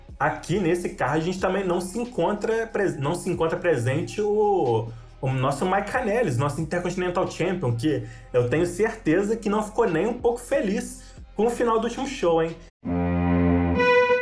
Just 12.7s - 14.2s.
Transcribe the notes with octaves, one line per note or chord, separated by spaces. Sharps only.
F2
B4